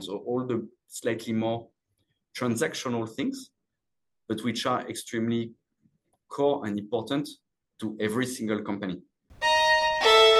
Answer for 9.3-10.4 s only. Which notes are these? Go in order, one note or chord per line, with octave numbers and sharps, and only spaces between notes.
D#5 A#5
A4 E5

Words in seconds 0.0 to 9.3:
So all the slightly more transactional things, but which are extremely core and important to every single company.